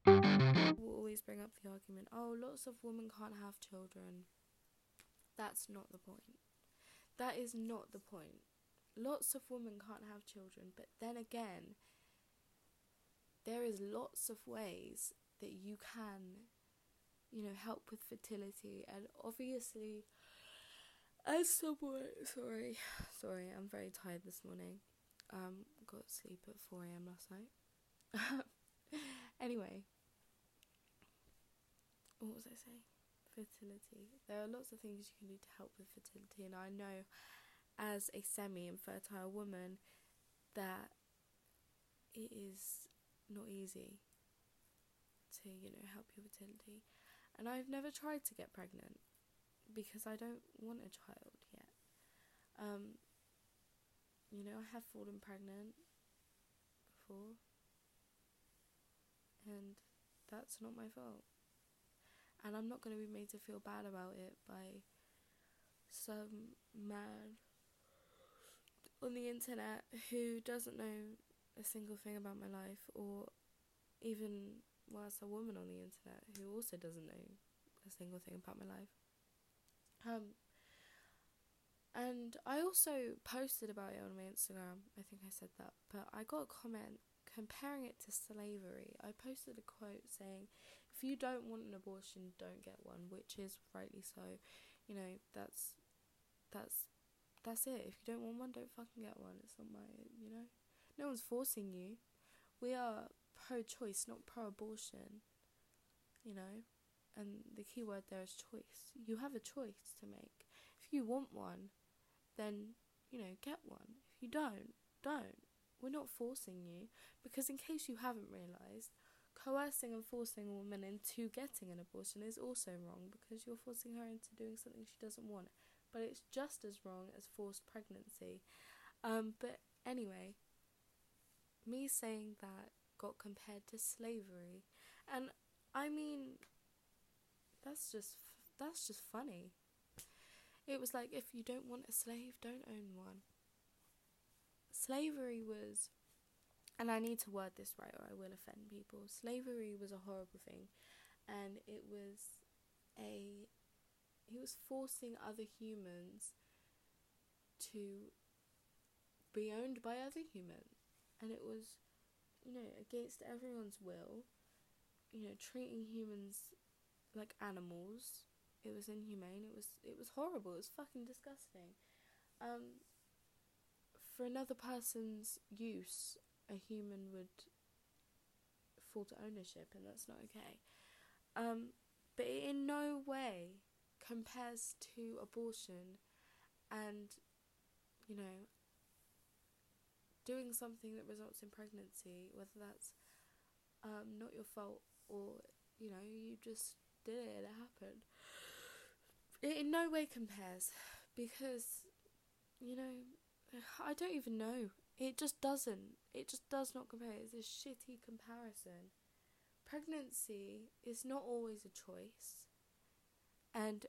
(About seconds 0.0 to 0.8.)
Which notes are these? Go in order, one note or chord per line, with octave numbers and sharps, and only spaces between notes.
G2 G4
D3 G3
C3
F3 G#3 D#4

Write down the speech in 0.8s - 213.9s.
will always bring up the argument oh, lots of women can't have children. That's not the point. That is not the point. Lots of women can't have children, but then again, there is lots of ways that you can you know, help with fertility. And obviously, as someone, sorry, sorry, I'm very tired this morning. Um, got sleep at 4 a.m. last night. anyway, what was I saying? Fertility. There are lots of things you can do to help with fertility, and I know as a semi infertile woman that it is not easy to, you know, help your fertility. And I've never tried to get pregnant because I don't want a child yet. Um, you know, I have fallen pregnant before, and that's not my fault. And I'm not going to be made to feel bad about it by some man on the internet who doesn't know a single thing about my life or even as a woman on the internet who also doesn't know a single thing about my life. Um, and I also posted about it on my Instagram. I think I said that, but I got a comment comparing it to slavery. I posted a quote saying, "If you don't want an abortion, don't get one," which is rightly so. You know, that's that's that's it. If you don't want one, don't fucking get one. It's not my, you know, no one's forcing you. We are pro choice, not pro abortion. You know? And the key word there is choice. You have a choice to make. If you want one, then, you know, get one. If you don't, don't. We're not forcing you. Because, in case you haven't realised, coercing and forcing a woman into getting an abortion is also wrong because you're forcing her into doing something she doesn't want. But it's just as wrong as forced pregnancy. Um, but anyway, me saying that got compared to slavery. And I mean that's just that's just funny. It was like if you don't want a slave, don't own one. Slavery was, and I need to word this right or I will offend people. Slavery was a horrible thing, and it was a. He was forcing other humans to be owned by other humans, and it was, you know, against everyone's will. You know, treating humans like animals. It was inhumane. It was it was horrible. It was fucking disgusting. Um, for another person's use, a human would fall to ownership, and that's not okay. Um, but it in no way compares to abortion and, you know, doing something that results in pregnancy, whether that's um, not your fault or, you know, you just did it, it happened. It in no way compares because, you know, I don't even know. It just doesn't. It just does not compare. It's a shitty comparison. Pregnancy is not always a choice, and